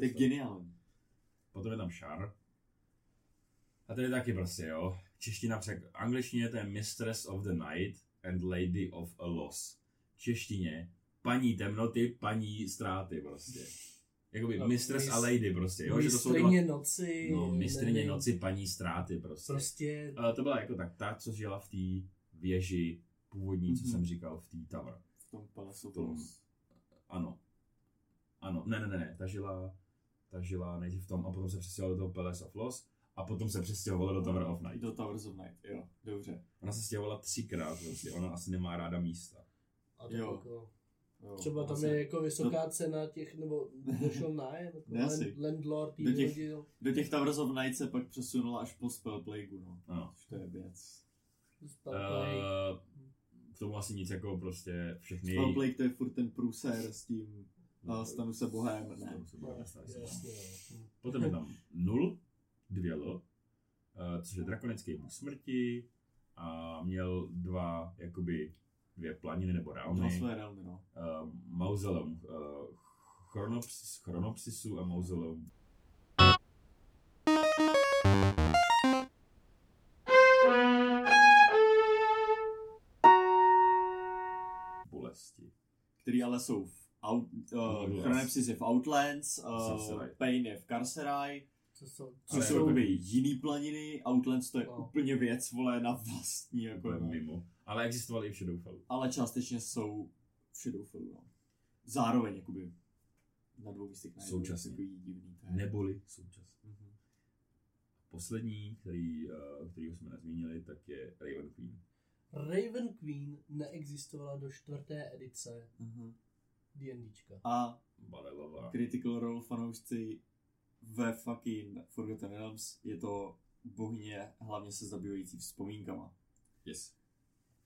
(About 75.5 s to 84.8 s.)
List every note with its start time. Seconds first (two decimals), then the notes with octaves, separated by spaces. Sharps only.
76.19 C#2 F#2 F#3 B3 F#4 E6
77.27 D#4
77.43 D#5
77.59 D#4
77.74 C#5
78.05 G2
78.38 D#2
78.54 F5
78.70 A#5
78.84 C4
80.09 C5
80.48 B3
81.07 G#5
81.53 A4
83.04 F#4 A#5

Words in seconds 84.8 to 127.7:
bolesti. Který ale jsou v out, uh, Chronepsis je v Outlands, uh. Pain je v Carcerai, Co jsou, což Ale jsou jakoby takový- jiný planiny, Outlands to je No. úplně věc, vole, na vlastní, jako, Jako no. mimo. Ale existovaly i v Shadowfellu. ale částečně jsou v Shadowfellu, no. Zároveň, jakoby, na dvou místech najednou. Současně. Takový divný, to je. Neboli současně. Mhm. Poslední, který, uh, kterýho jsme nezmínili, tak je Raven Queen. Raven Queen neexistovala do čtvrté edice Mhm. D&Dčka. A Balelová. Critical Role fanoušci ve fucking Forgotten Realms je to bohyně hlavně se zabývající vzpomínkama. Yes.